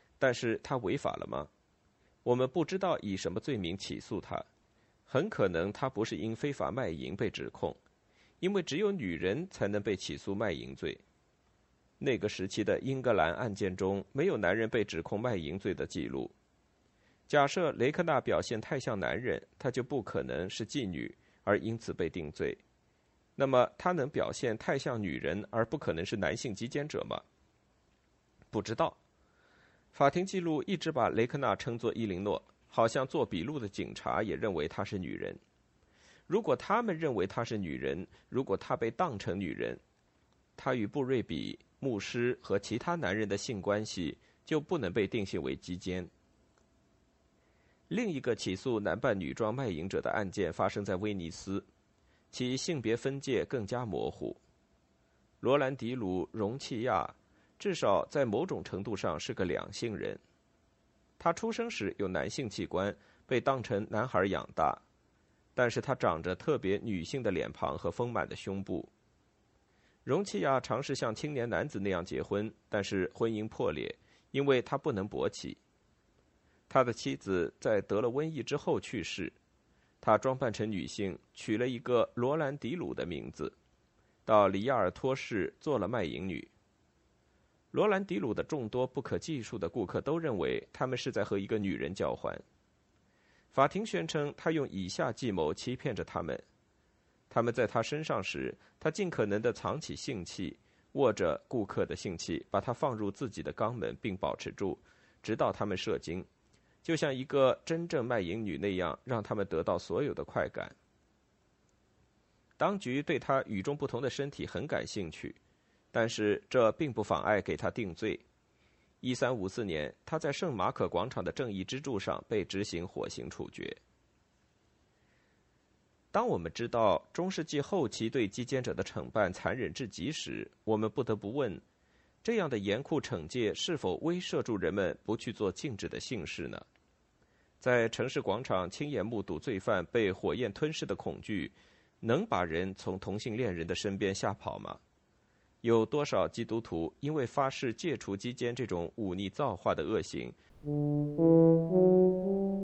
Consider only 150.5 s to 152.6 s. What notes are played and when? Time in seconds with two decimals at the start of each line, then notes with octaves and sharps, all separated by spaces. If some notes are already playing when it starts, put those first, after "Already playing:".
150.66 D3
151.19 E3
151.71 F#3
152.24 G3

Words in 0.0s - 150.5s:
但是他违法了吗？我们不知道以什么罪名起诉他，很可能他不是因非法卖淫被指控，因为只有女人才能被起诉卖淫罪。那个时期的英格兰案件中没有男人被指控卖淫罪的记录。假设雷克纳表现太像男人，他就不可能是妓女，而因此被定罪。那么他能表现太像女人，而不可能是男性基奸者吗？不知道。法庭记录一直把雷克纳称作伊琳诺，好像做笔录的警察也认为她是女人。如果他们认为她是女人，如果她被当成女人，她与布瑞比。牧师和其他男人的性关系就不能被定性为基奸。另一个起诉男扮女装卖淫者的案件发生在威尼斯，其性别分界更加模糊。罗兰迪鲁·容契亚至少在某种程度上是个两性人。他出生时有男性器官，被当成男孩养大，但是他长着特别女性的脸庞和丰满的胸部。容契亚尝试像青年男子那样结婚，但是婚姻破裂，因为他不能勃起。他的妻子在得了瘟疫之后去世，他装扮成女性，取了一个罗兰迪鲁的名字，到里亚尔托市做了卖淫女。罗兰迪鲁的众多不可计数的顾客都认为他们是在和一个女人交换。法庭宣称他用以下计谋欺骗着他们。他们在他身上时，他尽可能的藏起性器，握着顾客的性器，把它放入自己的肛门，并保持住，直到他们射精，就像一个真正卖淫女那样，让他们得到所有的快感。当局对他与众不同的身体很感兴趣，但是这并不妨碍给他定罪。一三五四年，他在圣马可广场的正义之柱上被执行火刑处决。当我们知道中世纪后期对基奸者的惩办残忍至极时，我们不得不问：这样的严酷惩戒是否威慑住人们不去做禁止的性事呢？在城市广场亲眼目睹罪犯被火焰吞噬的恐惧，能把人从同性恋人的身边吓跑吗？有多少基督徒因为发誓戒除基奸这种忤逆造化的恶行，